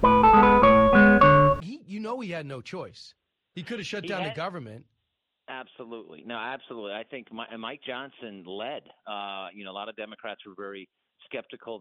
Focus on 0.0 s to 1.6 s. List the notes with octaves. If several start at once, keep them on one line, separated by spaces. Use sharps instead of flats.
A2 B4
A4
G#3 B3
B4
A2 C#5
G#3 B3
D3 C#5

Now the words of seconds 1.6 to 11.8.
He, You know he had no choice. He could have shut he down had- the government. Absolutely. No, absolutely. I think Mike Johnson led. Uh, you know, a lot of Democrats were very skeptical.